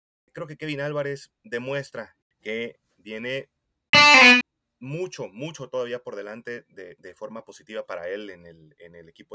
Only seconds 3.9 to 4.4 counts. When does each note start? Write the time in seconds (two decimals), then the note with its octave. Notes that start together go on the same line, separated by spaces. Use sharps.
3.95 D4
4.14 C4
4.21 B3